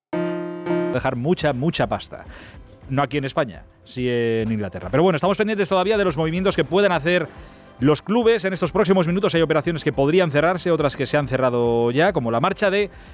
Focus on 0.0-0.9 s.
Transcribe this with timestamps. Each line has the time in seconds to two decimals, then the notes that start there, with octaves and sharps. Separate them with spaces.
0.13 F3 D#4
0.66 F3 D#4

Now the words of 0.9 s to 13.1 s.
dejar mucha, mucha pasta. No aquí en España, sí en Inglaterra. Pero bueno, estamos pendientes todavía de los movimientos que puedan hacer los clubes, en estos próximos minutos hay operaciones que podrían cerrarse, otras que se han cerrado ya, como la marcha de